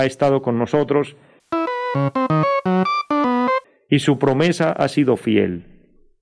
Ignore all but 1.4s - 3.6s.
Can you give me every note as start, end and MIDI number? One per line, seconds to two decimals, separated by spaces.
1.53 1.65 64
1.67 1.94 71
1.95 2.08 49
2.15 2.26 60
2.30 2.43 51
2.43 2.59 73
2.66 2.83 54
2.85 3.01 86
3.11 3.24 62
3.24 3.47 59
3.48 3.58 72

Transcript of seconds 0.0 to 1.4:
estado con nosotros